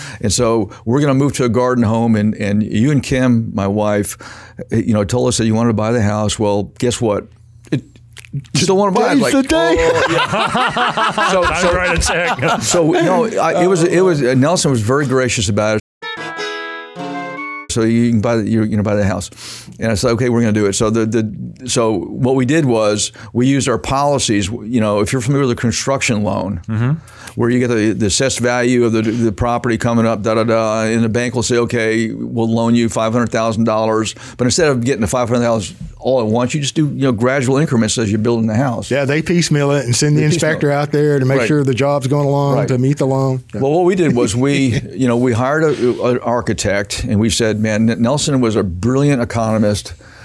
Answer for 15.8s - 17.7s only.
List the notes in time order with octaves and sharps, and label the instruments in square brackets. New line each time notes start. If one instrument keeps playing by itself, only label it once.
[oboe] A4 [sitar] A#4
[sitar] A2 D#3 B4 [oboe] E4
[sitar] B3 G#4 B4
C#3 F3
[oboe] C5
[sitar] D4 [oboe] C#6